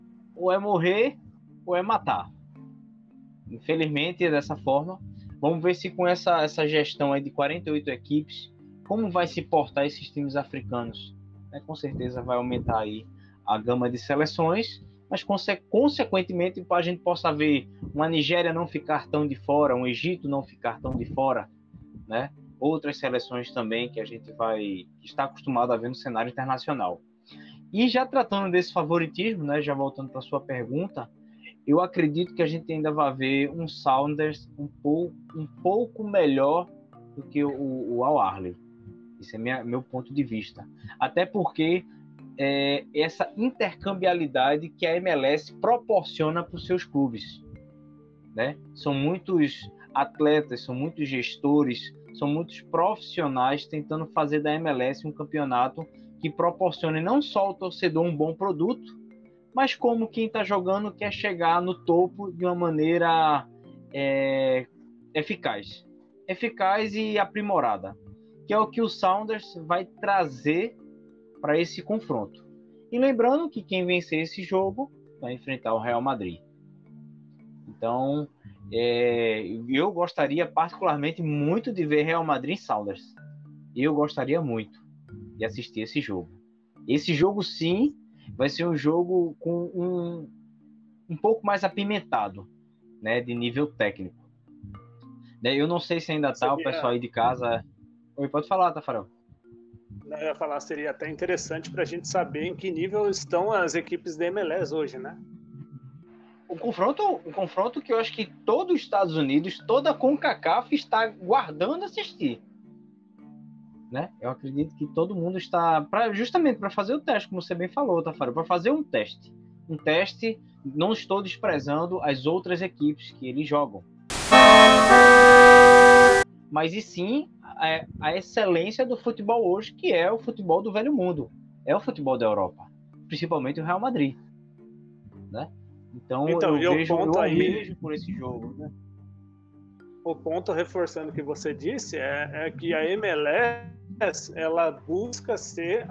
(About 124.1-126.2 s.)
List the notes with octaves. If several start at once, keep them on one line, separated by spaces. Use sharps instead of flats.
A3 C4 A4 D#5 C#6 E6
B3 G4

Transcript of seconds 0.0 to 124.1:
ou é morrer ou é matar. Infelizmente é dessa forma. Vamos ver se com essa, essa gestão aí de 48 equipes, como vai se portar esses times africanos. Né? Com certeza vai aumentar aí a gama de seleções mas conse consequentemente para a gente possa ver uma Nigéria não ficar tão de fora, um Egito não ficar tão de fora, né? Outras seleções também que a gente vai está acostumado a ver no cenário internacional. E já tratando desse favoritismo, né, já voltando para sua pergunta, eu acredito que a gente ainda vai ver um Saunders um pouco, um pouco melhor do que o, o Al Arley. Esse é minha, meu ponto de vista. Até porque é, essa intercambialidade que a MLS proporciona para os seus clubes. Né? São muitos atletas, são muitos gestores, são muitos profissionais tentando fazer da MLS um campeonato que proporcione não só ao torcedor um bom produto, mas como quem está jogando quer chegar no topo de uma maneira é, eficaz. Eficaz e aprimorada. Que é o que o Sounders vai trazer para esse confronto. E lembrando que quem vencer esse jogo vai enfrentar o Real Madrid. Então, é, eu gostaria particularmente muito de ver Real Madrid em Sounders. Eu gostaria muito de assistir esse jogo. Esse jogo, sim, vai ser um jogo com um, um pouco mais apimentado, né, de nível técnico. Né, eu não sei se ainda tá o pessoal aí de casa. Oi, pode falar, Tafarel. Eu ia falar, seria até interessante para a gente saber em que nível estão as equipes da MLS hoje, né? O confronto, o confronto que eu acho que todo os Estados Unidos, toda a CONCACAF está guardando assistir. Né? Eu acredito que todo mundo está pra, justamente para fazer o teste, como você bem falou, Tafaro, para fazer um teste. Um teste, não estou desprezando as outras equipes que eles jogam,